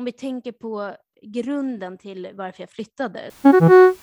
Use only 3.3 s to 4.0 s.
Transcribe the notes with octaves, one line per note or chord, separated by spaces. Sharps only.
C#4
F#4
E3
F#4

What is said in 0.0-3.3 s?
vi tänker på grunden till varför jag flyttade